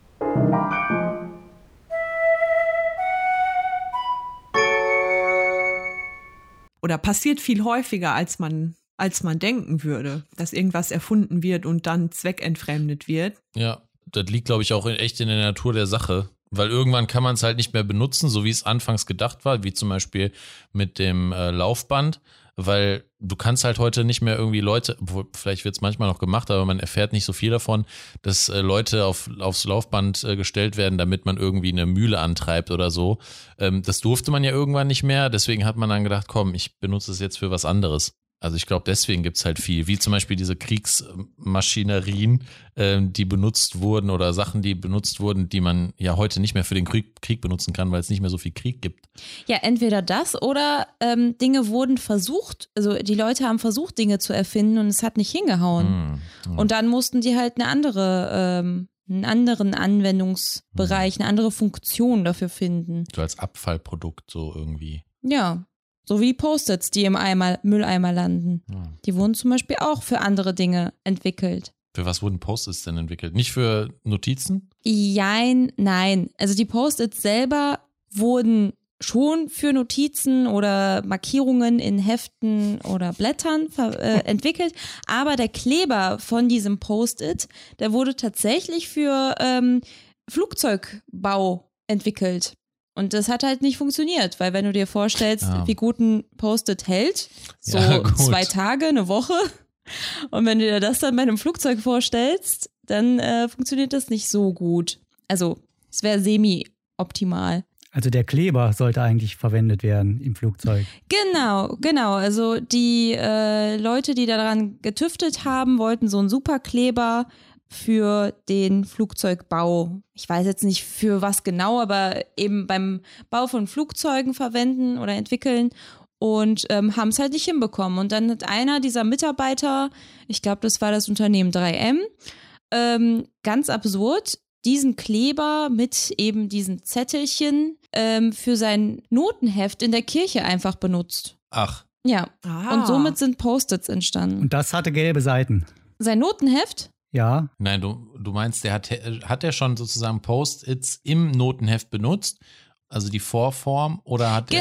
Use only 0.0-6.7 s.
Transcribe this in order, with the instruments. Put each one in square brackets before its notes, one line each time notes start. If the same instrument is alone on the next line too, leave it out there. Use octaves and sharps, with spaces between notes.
[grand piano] D4 E4 G#4 A#4 C5
C3 D#3 E3 G3 A#3 D4
F5 G5 A#5 B5 D6
D6 F#6 G6 C#7 D7
F3 G#3
[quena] E5
F#5
B5
[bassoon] F#3 [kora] A4 [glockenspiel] C#6 A6 D7 [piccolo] C#7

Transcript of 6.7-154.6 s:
Oder passiert viel häufiger, als man, als man denken würde, dass irgendwas erfunden wird und dann zweckentfremdet wird. Ja, das liegt, glaube ich, auch in, echt in der Natur der Sache. Weil irgendwann kann man es halt nicht mehr benutzen, so wie es anfangs gedacht war, wie zum Beispiel mit dem äh, Laufband, weil du kannst halt heute nicht mehr irgendwie Leute, vielleicht wird es manchmal noch gemacht, aber man erfährt nicht so viel davon, dass äh, Leute auf, aufs Laufband äh, gestellt werden, damit man irgendwie eine Mühle antreibt oder so. Ähm, das durfte man ja irgendwann nicht mehr, deswegen hat man dann gedacht, komm, ich benutze es jetzt für was anderes. Also ich glaube, deswegen gibt's halt viel, wie zum Beispiel diese Kriegsmaschinerien, ähm, die benutzt wurden oder Sachen, die benutzt wurden, die man ja heute nicht mehr für den Krieg, Krieg benutzen kann, weil es nicht mehr so viel Krieg gibt. Ja, entweder das oder ähm, Dinge wurden versucht, also die Leute haben versucht, Dinge zu erfinden und es hat nicht hingehauen. Hm, hm. Und dann mussten die halt eine andere, ähm, einen anderen Anwendungsbereich, eine andere Funktion dafür finden. so als Abfallprodukt so irgendwie. Ja. So wie Post-its, die im Eimer, Mülleimer landen. Ja. Die wurden zum Beispiel auch für andere Dinge entwickelt. Für was wurden Post-its denn entwickelt? Nicht für Notizen? Jein, nein. Also die Post-its selber wurden schon für Notizen oder Markierungen in Heften oder Blättern äh, entwickelt, aber der Kleber von diesem Post-it, der wurde tatsächlich für ähm, Flugzeugbau entwickelt. Und das hat halt nicht funktioniert, weil wenn du dir vorstellst, Ja. wie gut ein Post-it hält, so Ja, zwei Tage, eine Woche, und wenn du dir das dann bei einem Flugzeug vorstellst, dann äh, funktioniert das nicht so gut. Also es wäre semi-optimal. Also der Kleber sollte eigentlich verwendet werden im Flugzeug. Genau, genau. Also die äh, Leute, die daran getüftet haben, wollten so einen Superkleber für den Flugzeugbau. Ich weiß jetzt nicht für was genau, aber eben beim Bau von Flugzeugen verwenden oder entwickeln und ähm, haben es halt nicht hinbekommen. Und dann hat einer dieser Mitarbeiter, ich glaube, das war das Unternehmen 3M, ähm, ganz absurd, diesen Kleber mit eben diesen Zettelchen ähm, für sein Notenheft in der Kirche einfach benutzt. Ach, Ja. Ah. Und somit sind Post-its entstanden. Und das hatte gelbe Seiten. Sein Notenheft? Ja, nein, du, du meinst, der hat, hat er schon sozusagen Post-its im Notenheft benutzt? Also die Vorform oder hat er.